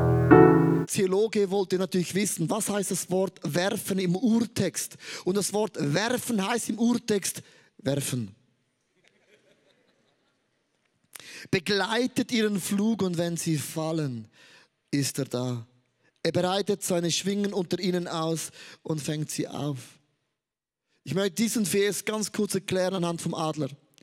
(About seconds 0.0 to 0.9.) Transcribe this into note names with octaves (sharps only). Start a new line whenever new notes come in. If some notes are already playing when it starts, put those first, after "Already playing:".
Already playing: E2 B2
C#3 E3 F#4 A4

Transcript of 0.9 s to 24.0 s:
Theologe wollte natürlich wissen, was heißt das Wort werfen im Urtext? Und das Wort werfen heißt im Urtext werfen. Begleitet ihren Flug und wenn sie fallen, ist er da. Er bereitet seine Schwingen unter ihnen aus und fängt sie auf. Ich möchte diesen Vers ganz kurz erklären anhand vom Adler.